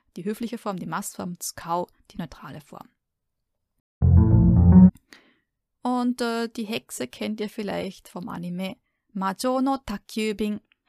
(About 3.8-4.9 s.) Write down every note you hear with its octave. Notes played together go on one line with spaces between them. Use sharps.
F1
A2
A#1
F2
F#3